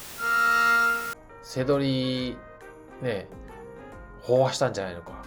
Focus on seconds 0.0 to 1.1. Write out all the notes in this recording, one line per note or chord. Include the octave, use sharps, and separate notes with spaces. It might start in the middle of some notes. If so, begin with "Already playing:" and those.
A#3 E6 F6